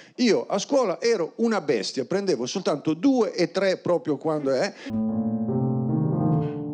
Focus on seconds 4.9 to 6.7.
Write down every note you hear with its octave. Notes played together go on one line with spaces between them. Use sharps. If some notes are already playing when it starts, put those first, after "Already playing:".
Already playing: A2
A#2
C3
D#3
G3
F3
D#3
D3